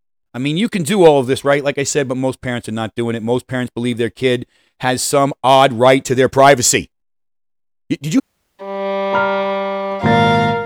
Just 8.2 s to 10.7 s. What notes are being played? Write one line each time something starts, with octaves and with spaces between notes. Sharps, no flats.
G3
A#5 B5 F6
G#1 A#2 A#4 F5 A6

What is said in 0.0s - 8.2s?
I mean, you can do all of this, right? Like I said, but most parents are not doing it. Most parents believe their kid has some odd right to their privacy. Did you